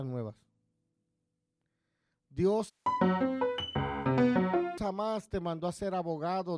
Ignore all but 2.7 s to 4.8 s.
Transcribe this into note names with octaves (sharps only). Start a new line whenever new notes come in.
B5
F#3
C4
B4
F#7
C#2
C3
B3
F#3
F4